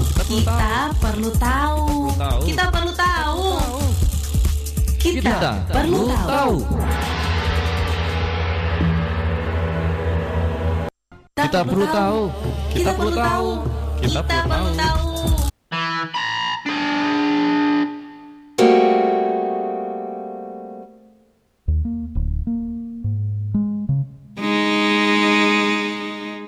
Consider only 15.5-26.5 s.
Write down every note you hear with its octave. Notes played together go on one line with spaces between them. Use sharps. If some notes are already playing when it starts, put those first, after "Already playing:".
E3
A#5 B5
D4 G#4
G3 A3 A#3 C4 F#4 G#4
D#2
A#3
D1
A#3
G#2
G#3
C#3
G#3 D#4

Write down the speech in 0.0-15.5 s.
Kita perlu tahu. Tahu. Kita perlu tahu. Kita perlu tahu. Kita perlu tahu. Kita perlu tahu. Kita perlu tahu.